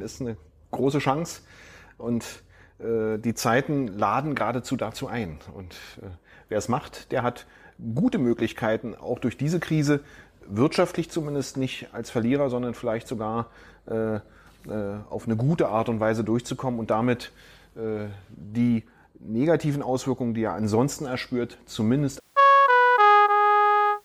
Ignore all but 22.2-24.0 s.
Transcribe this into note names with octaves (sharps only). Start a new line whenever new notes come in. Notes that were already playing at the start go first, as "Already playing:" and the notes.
C#5
B4
G#4
G#4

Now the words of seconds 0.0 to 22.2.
ist eine große Chance und äh, die Zeiten laden geradezu dazu ein. Und äh, wer es macht, der hat gute Möglichkeiten, auch durch diese Krise wirtschaftlich zumindest nicht als Verlierer, sondern vielleicht sogar äh, äh, auf eine gute Art und Weise durchzukommen und damit äh, die negativen Auswirkungen, die er ansonsten erspürt, zumindest